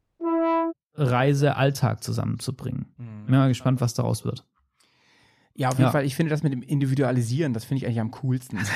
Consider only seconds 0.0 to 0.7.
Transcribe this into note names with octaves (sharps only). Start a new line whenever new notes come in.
E4